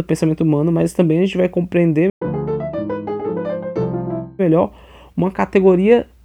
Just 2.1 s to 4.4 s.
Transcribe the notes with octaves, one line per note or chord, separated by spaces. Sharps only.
D2 D3 F3 B4
G#4
A4
E5
G#2 E3 D5
B4
G#4
G#4
G#2 F3 A4
B4
D5
C5
C5
C2 C3 F3 A4
F4
F4
E4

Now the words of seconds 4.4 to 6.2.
melhor uma categoria